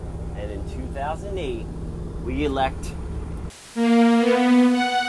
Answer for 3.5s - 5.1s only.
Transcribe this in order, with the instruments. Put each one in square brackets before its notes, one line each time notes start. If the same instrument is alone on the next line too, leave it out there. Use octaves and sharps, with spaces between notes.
[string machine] A#3
B3
F#5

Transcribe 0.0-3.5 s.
And in 2008, we elect